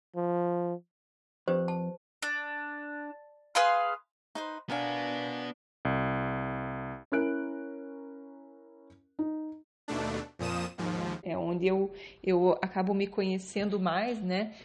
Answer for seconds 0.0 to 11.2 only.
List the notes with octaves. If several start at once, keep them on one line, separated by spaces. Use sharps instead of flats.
F3
F2 G4 B4 C5
A5
D4
G#4 B4 F5 C6
D#4 B4 C5
B3 D4 F#4 A#4 F5 G#5
C2
C#4 E4 A#4 F#6 D7
D#4
D#2 B2 A3 D4
F2 A#2 F3 D#6 E7
D#2 G#2 F3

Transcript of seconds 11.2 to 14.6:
É onde eu, eu acabo me conhecendo mais, né?